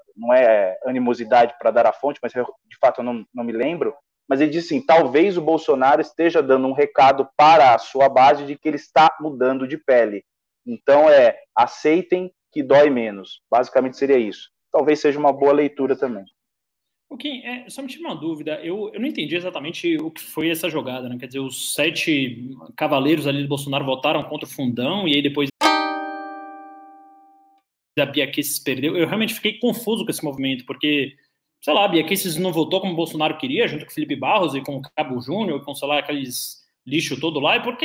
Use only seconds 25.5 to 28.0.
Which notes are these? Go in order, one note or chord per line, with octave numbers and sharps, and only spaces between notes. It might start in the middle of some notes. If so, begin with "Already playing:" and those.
D4 D#4 G4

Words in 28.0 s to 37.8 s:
a Bia Kicis perdeu. Eu realmente fiquei confuso com esse movimento, porque sei lá, Bia Kicis não votou como o Bolsonaro queria, junto com o Felipe Barros e com o Cabo Júnior, com, sei lá, aqueles lixo todo lá, e por que